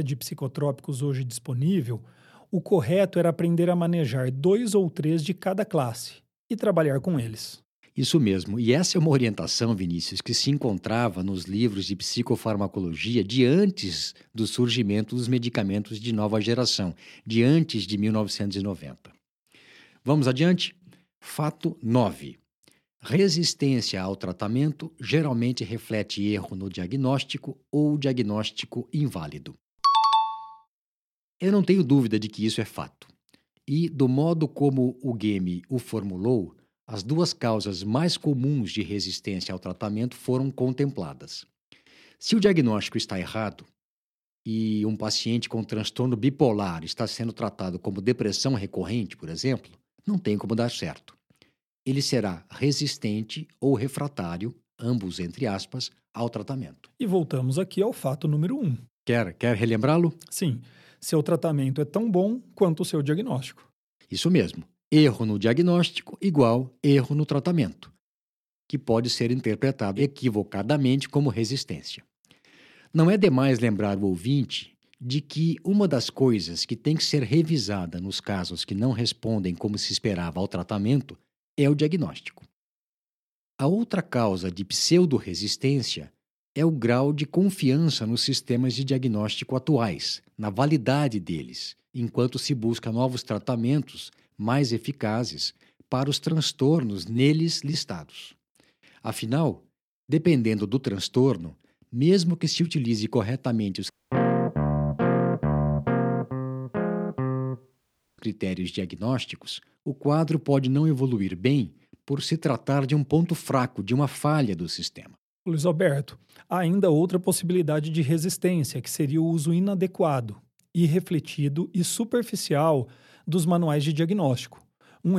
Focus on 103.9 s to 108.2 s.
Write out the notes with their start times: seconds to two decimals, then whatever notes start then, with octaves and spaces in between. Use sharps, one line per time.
104.12 C3 F3 A#3
104.56 D2
104.99 C3 F3 A#3
105.43 D2
105.87 C3 F3 A#3
106.31 C3
106.75 F3 G#3
107.18 C3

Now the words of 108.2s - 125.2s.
critérios diagnósticos, o quadro pode não evoluir bem por se tratar de um ponto fraco, de uma falha do sistema. Luiz Alberto, há ainda outra possibilidade de resistência, que seria o uso inadequado, irrefletido e superficial dos manuais de diagnóstico. Um